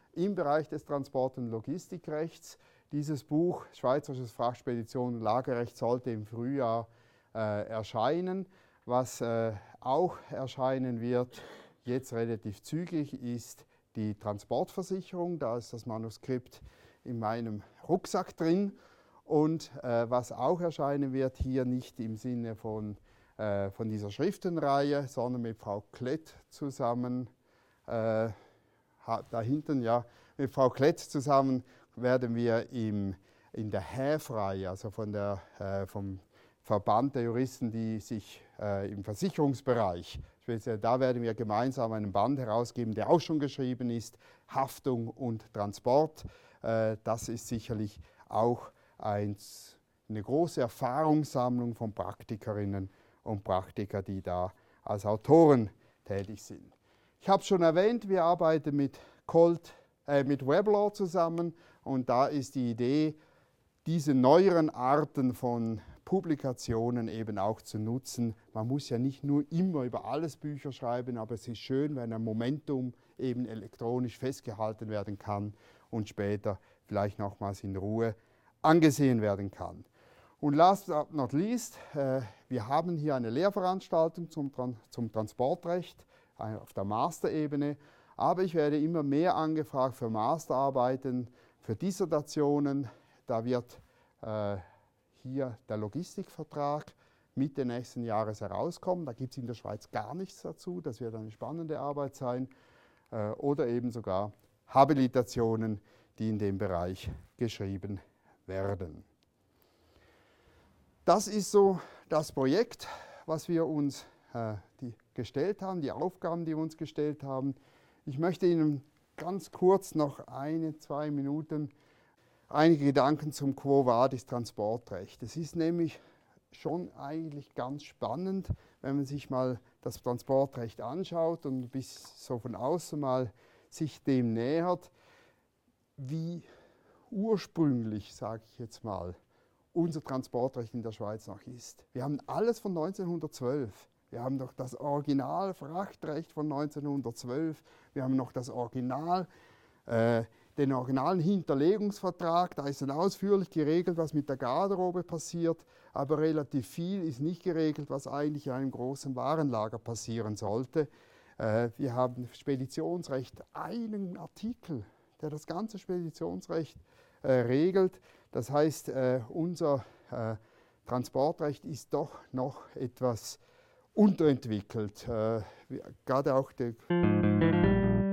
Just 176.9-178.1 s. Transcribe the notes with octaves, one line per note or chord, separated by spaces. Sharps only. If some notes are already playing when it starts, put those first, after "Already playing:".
Already playing: F3
G#2
G#2
G#2 E3
F3
A#1 G3
A#1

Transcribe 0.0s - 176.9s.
im Bereich des Transport- und Logistikrechts. Dieses Buch, Schweizerisches Frachtspedition Lagerrecht, sollte im Frühjahr äh, erscheinen. Was äh, auch erscheinen wird, jetzt relativ zügig, ist die Transportversicherung. Da ist das Manuskript in meinem Rucksack drin. Und äh, was auch erscheinen wird, hier nicht im Sinne von, äh, von dieser Schriftenreihe, sondern mit Frau Klett zusammen, äh, da hinten, ja, mit Frau Klett zusammen werden wir im, in der HÄF-Reihe, also von der, äh, vom Verband der Juristen, die sich äh, im Versicherungsbereich, speziell da werden wir gemeinsam einen Band herausgeben, der auch schon geschrieben ist, Haftung und Transport. Äh, das ist sicherlich auch eins, eine große Erfahrungssammlung von Praktikerinnen und Praktikern, die da als Autoren tätig sind. Ich habe schon erwähnt, wir arbeiten mit Colt, äh, mit Weblaw zusammen und da ist die Idee, diese neueren Arten von Publikationen eben auch zu nutzen. Man muss ja nicht nur immer über alles Bücher schreiben, aber es ist schön, wenn ein Momentum eben elektronisch festgehalten werden kann und später vielleicht nochmals in Ruhe angesehen werden kann. Und last but not least, äh, wir haben hier eine Lehrveranstaltung zum, zum Transportrecht auf der Masterebene, aber ich werde immer mehr angefragt für Masterarbeiten, für Dissertationen. Da wird äh, hier der Logistikvertrag Mitte nächsten Jahres herauskommen. Da gibt es in der Schweiz gar nichts dazu. Das wird eine spannende Arbeit sein. Äh, oder eben sogar Habilitationen, die in dem Bereich geschrieben werden. Das ist so das Projekt, was wir uns äh, gestellt haben, die Aufgaben, die wir uns gestellt haben. Ich möchte Ihnen ganz kurz noch eine, zwei Minuten einige Gedanken zum Quo Vadis Transportrecht. Es ist nämlich schon eigentlich ganz spannend, wenn man sich mal das Transportrecht anschaut und bis so von außen mal sich dem nähert, wie ursprünglich, sage ich jetzt mal, unser Transportrecht in der Schweiz noch ist. Wir haben alles von 1912. Wir haben doch das Original Frachtrecht von 1912. Wir haben noch das Original äh, den originalen Hinterlegungsvertrag, da ist dann ausführlich geregelt, was mit der Garderobe passiert, aber relativ viel ist nicht geregelt, was eigentlich in einem großen Warenlager passieren sollte. Äh, wir haben Speditionsrecht, einen Artikel, der das ganze Speditionsrecht äh, regelt. Das heißt, äh, unser Transportrecht ist doch noch etwas unterentwickelt. Gerade auch die